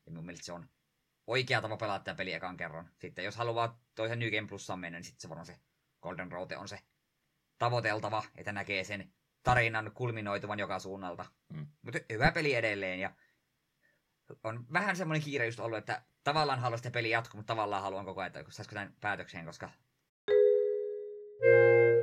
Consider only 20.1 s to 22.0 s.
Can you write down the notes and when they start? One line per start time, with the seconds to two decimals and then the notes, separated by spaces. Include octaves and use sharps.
20.28 G#4 B4
21.42 A#2 A#4 C5